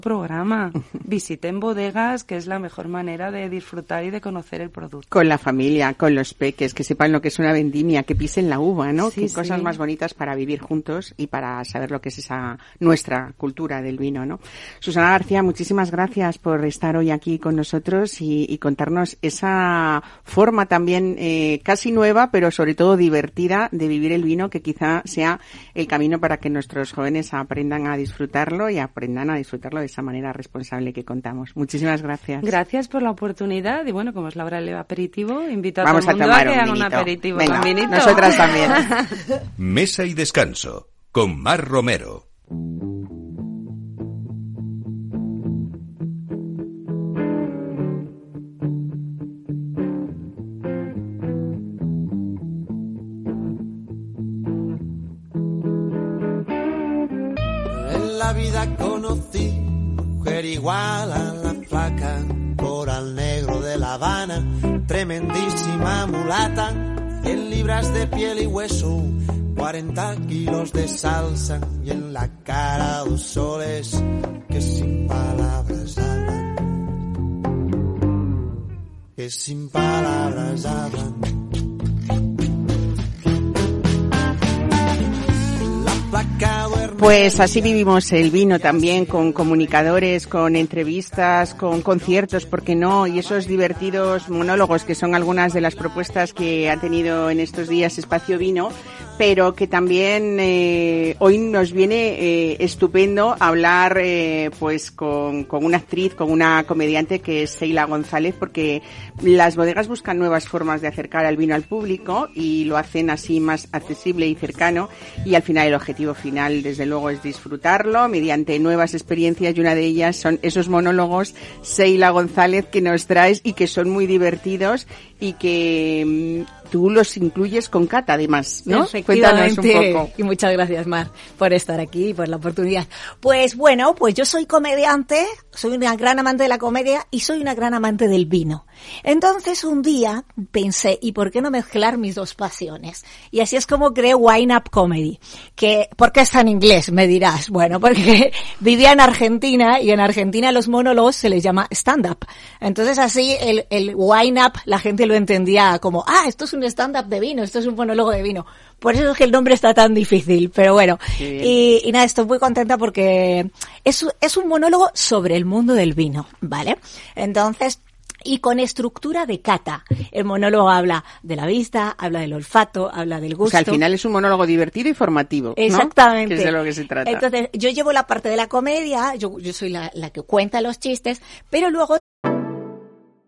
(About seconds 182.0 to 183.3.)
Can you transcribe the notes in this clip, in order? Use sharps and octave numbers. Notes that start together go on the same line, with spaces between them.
C#3 G3 G#3 B3 E4 A4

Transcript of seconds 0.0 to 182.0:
programa, visiten bodegas, que es la mejor manera de disfrutar y de conocer el producto. Con la familia, con los peques, que sepan lo que es una vendimia, que pisen la uva, ¿no? Sí, Qué sí. cosas más bonitas para vivir juntos y para saber lo que es esa nuestra cultura del vino, ¿no? Susana García, muchísimas gracias por estar hoy aquí con nosotros y, y contarnos esa forma también eh, casi nueva, pero sobre todo divertida de vivir el vino, que quizá sea el camino para que nuestros jóvenes aprendan a disfrutarlo y aprendan a disfrutarlo de esa manera responsable que contamos. Muchísimas gracias. Gracias por la oportunidad y bueno, como es la hora del aperitivo, invito a Vamos todo a el mundo tomar a que un haga un aperitivo Venga, con vinito. nosotras también. Mesa y descanso con Mar Romero. En la vida conocí mujer igual a la flaca, coral negro de La Habana, tremendísima mulata, 100 libras de piel y hueso, 40 kilos de salsa y en la cara dos soles que sin palabras hablan, que sin palabras hablan. Pues así vivimos el vino también, con comunicadores, con entrevistas, con conciertos, ¿por qué no? Y esos divertidos monólogos que son algunas de las propuestas que ha tenido en estos días Espacio Vino, pero que también eh, hoy nos viene eh, estupendo hablar eh, pues con, con una actriz, con una comediante que es Seila González, porque las bodegas buscan nuevas formas de acercar al vino al público y lo hacen así más accesible y cercano. Y al final el objetivo final desde luego es disfrutarlo mediante nuevas experiencias y una de ellas son esos monólogos Seila González que nos traes y que son muy divertidos y que mm, tú los incluyes con Cata además, ¿no? Cuéntanos un poco. Y muchas gracias, Mar, por estar aquí y por la oportunidad. Pues bueno, pues yo soy comediante, soy una gran amante de la comedia y soy una gran amante del vino. Entonces un día pensé, ¿y por qué no mezclar mis dos pasiones? Y así es como creé Wine Up Comedy. Que, ¿por qué está en inglés? Me dirás. Bueno, porque vivía en Argentina y en Argentina los monólogos se les llama stand-up. Entonces así el, el Wine Up la gente lo entendía como, ah, esto es un stand-up de vino, esto es un monólogo de vino. Por eso es que el nombre está tan difícil, pero bueno. Y nada, estoy muy contenta porque es, es un monólogo sobre el mundo del vino, ¿vale? Entonces, y con estructura de cata. El monólogo habla de la vista, habla del olfato, habla del O gusto. sea, al final es un monólogo divertido y formativo. ¿no? Exactamente. Que es de lo que se trata. Entonces, yo llevo la parte de la comedia, yo, yo soy la, la que cuenta los chistes, pero luego